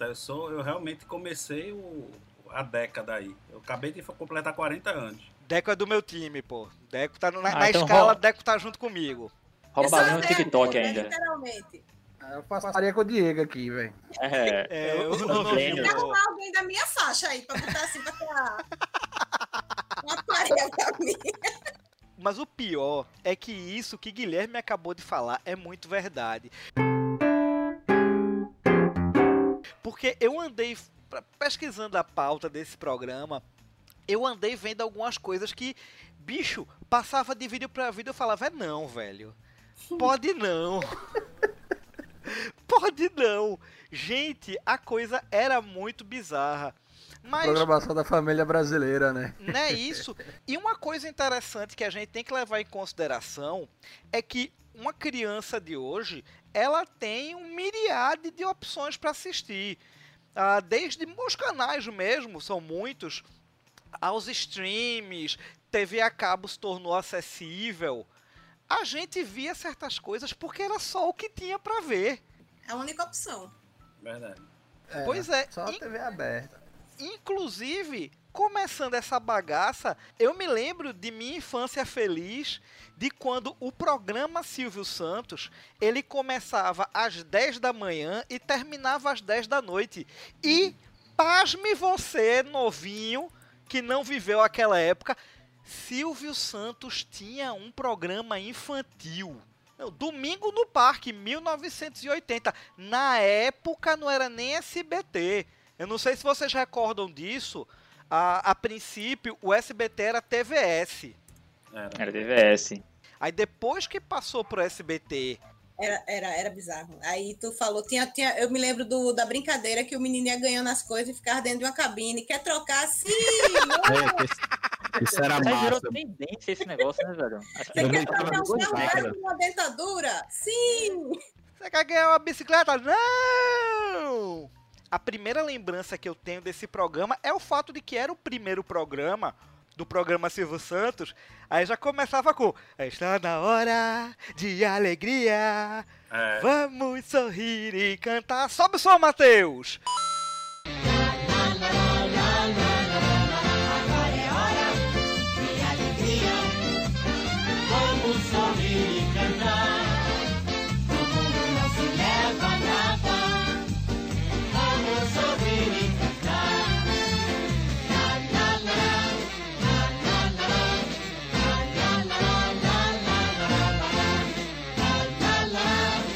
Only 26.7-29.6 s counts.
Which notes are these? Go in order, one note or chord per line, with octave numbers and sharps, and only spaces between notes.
C3 A4
D4 E4
G#3 C#4 G4 G#4
F3 B3 C#4 G4 G#4 C5
F2
C#4 D#4 G4 A#4 C5 F#5